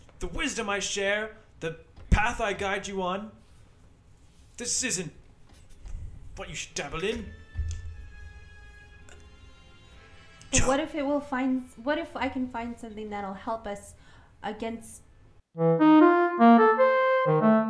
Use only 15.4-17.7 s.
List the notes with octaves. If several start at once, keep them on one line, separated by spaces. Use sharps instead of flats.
E3
D#4
F4
A#3
A4
C5
D#3
A3